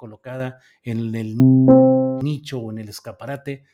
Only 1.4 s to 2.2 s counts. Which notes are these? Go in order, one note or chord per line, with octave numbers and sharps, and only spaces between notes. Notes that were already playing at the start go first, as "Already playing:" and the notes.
Already playing: C3
C4